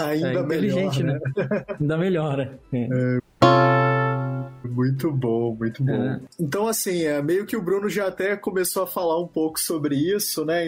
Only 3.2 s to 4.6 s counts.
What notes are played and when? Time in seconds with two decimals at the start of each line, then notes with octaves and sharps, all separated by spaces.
3.42 C3 C#4 F4 A4